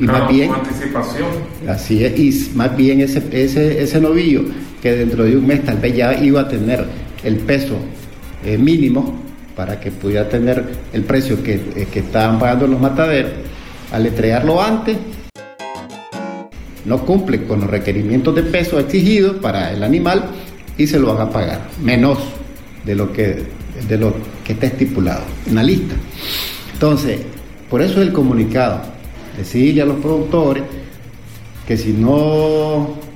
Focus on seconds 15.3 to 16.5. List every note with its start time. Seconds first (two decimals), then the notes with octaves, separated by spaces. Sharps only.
15.35 C#4 C5
15.59 C4 G4 C5 E5 G#5 A#5
15.75 F#2 B3 D4 D#4
15.90 G#4 A#4 E5 A5
16.12 F#3 G#3 C#4 E4 F4 A#4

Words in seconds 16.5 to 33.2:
no cumple con los requerimientos de peso exigidos para el animal y se lo van a pagar, menos de lo que, de lo que está estipulado en la lista. Entonces, por eso el comunicado, decirle a los productores que si no